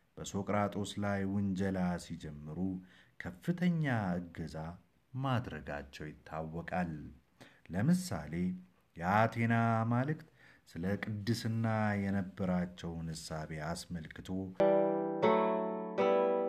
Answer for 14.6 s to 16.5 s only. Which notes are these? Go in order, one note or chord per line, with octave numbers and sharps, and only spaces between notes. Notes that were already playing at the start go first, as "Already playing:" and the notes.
Already playing: E3 G3 D4
F#3 A3 E4
G3 B3 E4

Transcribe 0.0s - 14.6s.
በሶቅራጦስ ላይ ውንጀላ ሲጀምሩ ከፍተኛ እገዛ ማድረጋቸው ይታወቃል። ለምሳሌ የአቴና አማልክት ስለ ቅድስና የነበራቸውን እሳቤ አስመልክቶ